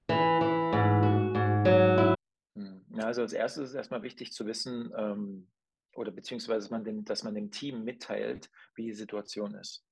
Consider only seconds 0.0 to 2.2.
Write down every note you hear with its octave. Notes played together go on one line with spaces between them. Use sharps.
E3
E3
G#2
F#4
G#2
F#3
E4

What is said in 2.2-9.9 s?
Hm. Ja, also als erstes ist erstmal wichtig zu wissen, ähm, oder beziehungsweise man dem, dass man dem Team mitteilt, wie die Situation ist.